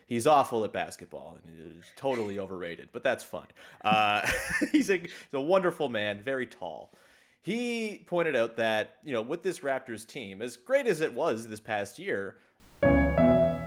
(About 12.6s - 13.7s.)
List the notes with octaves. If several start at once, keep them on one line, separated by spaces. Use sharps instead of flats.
C#2 C#3 E3 B3 C#5
E2 B2 B3 E5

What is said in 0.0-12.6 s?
he's awful at basketball and is totally overrated, but that's fine. Uh, he's, a, he's a wonderful man, very tall. He pointed out that, you know, with this Raptors team, as great as it was this past year,